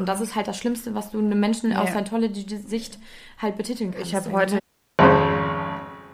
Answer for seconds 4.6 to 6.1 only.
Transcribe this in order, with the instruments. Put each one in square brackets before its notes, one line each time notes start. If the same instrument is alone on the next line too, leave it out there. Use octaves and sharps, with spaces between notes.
[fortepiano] G#1 F2 C#3 C5